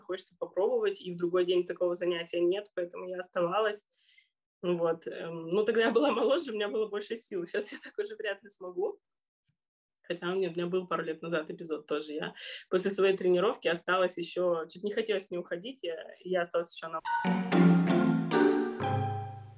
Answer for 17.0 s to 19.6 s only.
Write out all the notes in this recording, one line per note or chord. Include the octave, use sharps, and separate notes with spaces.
A5 A#5 F#6
F#3 A#3
F3 G3 C#4 D#4 F4 A4
E3 F#3 A3 C4 F4
A#3 D4 F#4 G4 A4
G#2 C3 G5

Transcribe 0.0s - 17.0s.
хочется попробовать, и в другой день такого занятия нет, поэтому я оставалась. Вот. Эм, ну, тогда я была моложе, у меня было больше сил. Сейчас я так уже вряд ли смогу. Хотя у меня, у меня был пару лет назад эпизод тоже. Я после своей тренировки осталась еще, чуть не хотелось не уходить, я, я осталась еще на